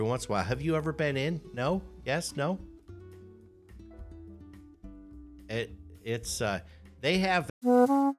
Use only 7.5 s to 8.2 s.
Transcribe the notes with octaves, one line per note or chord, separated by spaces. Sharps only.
B3
C#4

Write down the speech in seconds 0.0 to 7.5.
once in a while. Have you ever been in? No? Yes? No? It it's uh, they have